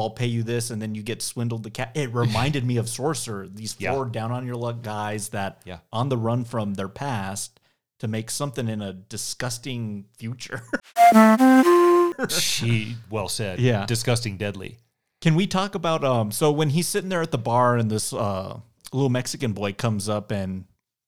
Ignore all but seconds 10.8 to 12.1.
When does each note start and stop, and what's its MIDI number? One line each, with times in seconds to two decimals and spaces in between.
10.97 11.12 77
11.13 11.35 57
11.39 11.63 60
11.64 12.06 65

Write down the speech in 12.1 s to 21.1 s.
She well said. Yeah. Disgusting deadly. Can we talk about um? So when he's sitting there at the bar and this uh little Mexican boy comes up and